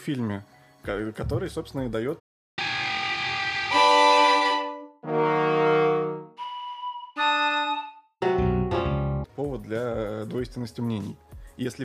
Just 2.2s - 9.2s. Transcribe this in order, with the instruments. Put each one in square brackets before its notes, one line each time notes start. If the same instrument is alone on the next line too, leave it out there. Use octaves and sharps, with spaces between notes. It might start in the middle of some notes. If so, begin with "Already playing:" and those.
[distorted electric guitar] G4 G#5
[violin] D4 B4 [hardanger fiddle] B5
[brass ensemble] D#3 F#3 A#3
[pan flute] B5
[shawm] D4 [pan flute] A5 [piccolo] D#6
[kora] C3 F#3 F#4
[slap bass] B1 F#2
[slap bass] F2 [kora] F3 G3 C#4
[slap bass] C#2